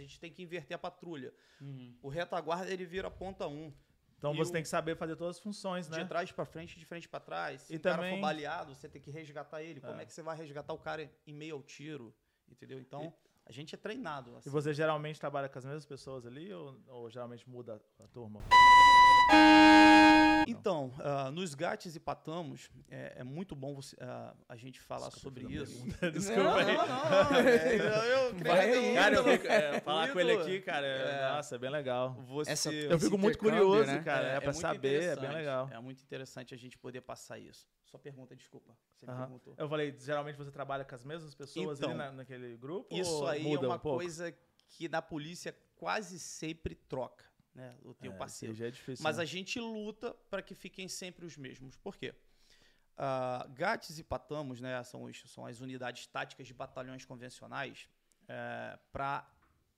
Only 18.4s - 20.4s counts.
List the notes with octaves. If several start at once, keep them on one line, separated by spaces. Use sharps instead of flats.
B5
D#4 G#5